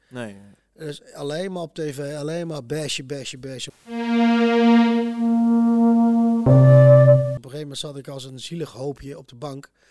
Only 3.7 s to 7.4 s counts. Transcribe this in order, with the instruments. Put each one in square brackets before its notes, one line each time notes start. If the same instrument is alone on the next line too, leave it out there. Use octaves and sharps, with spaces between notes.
[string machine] A#3
[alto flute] A#3
[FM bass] C3 [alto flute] D5